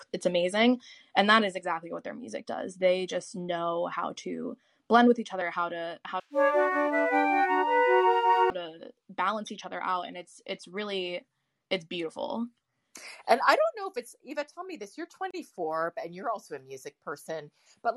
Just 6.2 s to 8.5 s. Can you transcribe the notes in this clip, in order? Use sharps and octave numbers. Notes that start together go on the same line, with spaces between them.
D4 C#5
F#4 D5
D4 D5
B4 E5
D4 G5
F#4
D4 A#5
B4
F#4
A#4
F#4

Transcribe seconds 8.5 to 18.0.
to balance each other out and it's it's really it's beautiful. And I don't know if it's Eva. Tell me this: you're 24, and you're also a music person. But